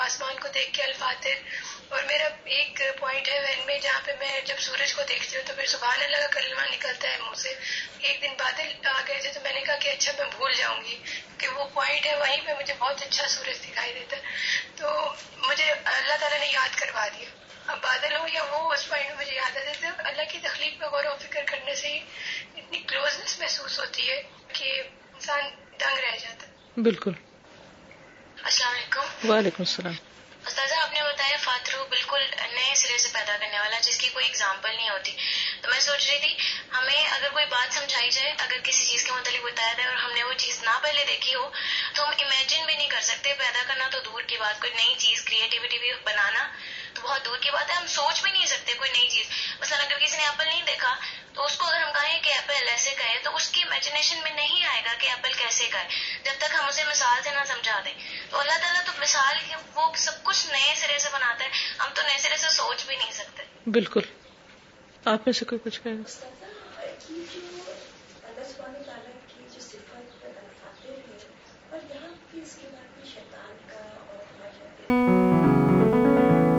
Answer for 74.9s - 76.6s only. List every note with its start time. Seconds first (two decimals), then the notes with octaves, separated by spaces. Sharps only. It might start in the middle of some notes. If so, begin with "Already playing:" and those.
Already playing: B3
75.07 F#3
75.32 E3
75.44 C#3
75.69 F#3
75.80 A3
75.93 B3
76.05 C#4
76.17 B3
76.29 E3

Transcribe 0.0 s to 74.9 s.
آسمان کو دیکھ کے الفاتر اور میرا ایک پوائنٹ ہے وین میں جہاں پہ میں جب سورج کو دیکھتی ہوں تو پھر سبحان اللہ کا کلمہ نکلتا ہے منہ سے۔ ایک دن بادل آ گئے تھے تو میں نے کہا کہ اچھا میں بھول جاؤں گی کہ وہ پوائنٹ ہے وہیں پہ مجھے بہت اچھا سورج دکھائی دیتا ہے۔ تو مجھے اللہ تعالیٰ نے یاد کروا دیا۔ اب بادل ہو یا وہ اس پوائنٹ میں مجھے یاد آ جاتا ہے۔ اللہ کی تخلیق میں غور و فکر کرنے سے ہی اتنی کلوزنس محسوس ہوتی ہے کہ انسان دنگ رہ جاتا بالکل۔ السلام علیکم۔ وعلیکم السلام۔ استاذہ، آپ نے بتایا فاترو بالکل نئے سرے سے پیدا کرنے والا، جس کی کوئی اگزامپل نہیں ہوتی۔ تو میں سوچ رہی تھی، ہمیں اگر کوئی بات سمجھائی جائے، اگر کسی چیز کے متعلق بتایا جائے اور ہم نے وہ چیز نہ پہلے دیکھی ہو، تو ہم امیجن بھی نہیں کر سکتے پیدا کرنا تو دور کی بات، کوئی نئی چیز کریٹیوٹی بھی بنانا۔ بہت دور کی بات ہے ہم سوچ بھی نہیں سکتے کوئی نئی چیز۔ مثلا اگر کسی نے ایپل نہیں دیکھا تو اس کو اگر ہم کہیں کہ ایپل ایسے کہے تو اس کی امیجنیشن میں نہیں آئے گا کہ ایپل کیسے کہے جب تک ہم اسے مثال سے نہ سمجھا دیں۔ تو اللہ تعالیٰ تو مثال وہ سب کچھ نئے سرے سے بناتا ہے۔ ہم تو نئے سرے سے سوچ بھی نہیں سکتے۔ بالکل۔ آپ میں سے کوئی کچھ کہے گا؟